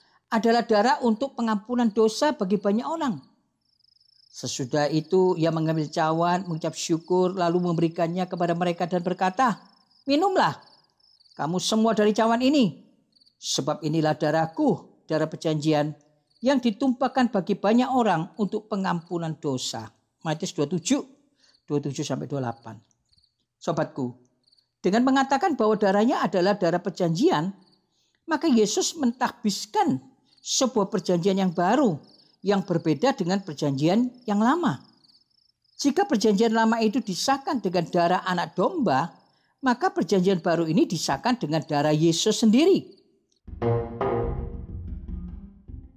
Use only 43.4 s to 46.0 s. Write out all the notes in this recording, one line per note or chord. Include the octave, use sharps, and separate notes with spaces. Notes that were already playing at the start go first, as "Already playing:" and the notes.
G2
A#2
G2
C3
A#2
C3
D#3
F3
F2
D#3
F3
G3
C4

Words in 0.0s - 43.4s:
adalah darah untuk pengampunan dosa bagi banyak orang. Sesudah itu ia mengambil cawan, mengucap syukur, lalu memberikannya kepada mereka dan berkata, Minumlah kamu semua dari cawan ini, sebab inilah darahku, darah perjanjian, yang ditumpahkan bagi banyak orang untuk pengampunan dosa. Matius 27, 27 sampai 28. Sobatku, dengan mengatakan bahwa darahnya adalah darah perjanjian, maka Yesus mentahbiskan sebuah perjanjian yang baru yang berbeda dengan perjanjian yang lama. Jika perjanjian lama itu disahkan dengan darah anak domba, maka perjanjian baru ini disahkan dengan darah Yesus sendiri.